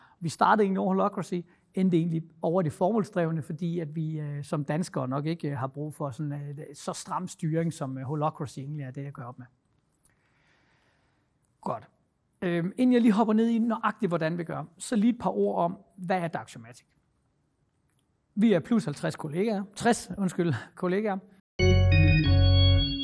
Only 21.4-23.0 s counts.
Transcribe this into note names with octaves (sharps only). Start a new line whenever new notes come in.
F#1 F#2 C#3 F#3 F#4
D#3 D#4
D#3 D#4
F#1 F#2 C#3 C#4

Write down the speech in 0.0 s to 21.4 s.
vi startede egentlig over Holocracy, endte egentlig over det formålsdrevne, fordi at vi øh, som danskere nok ikke øh, har brug for sådan, øh, så stram styring, som øh, holocracy egentlig er det, jeg gør op med. Godt. Øhm, inden jeg lige hopper ned i nøjagtigt, hvordan vi gør, så lige et par ord om, hvad er Daxiomatic? Vi er plus 50 kollegaer, 60 undskyld, kollegaer.